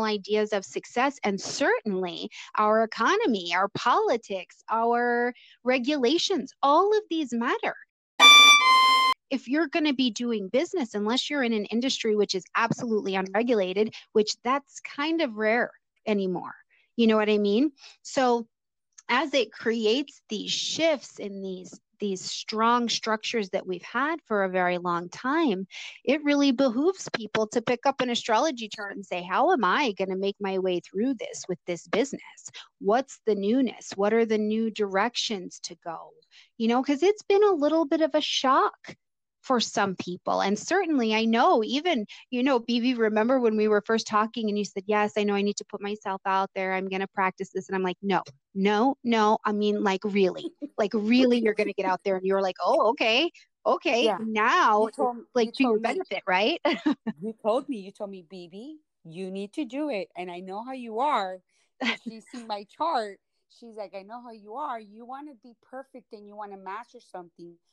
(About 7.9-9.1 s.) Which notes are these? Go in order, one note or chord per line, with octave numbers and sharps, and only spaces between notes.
D6
C6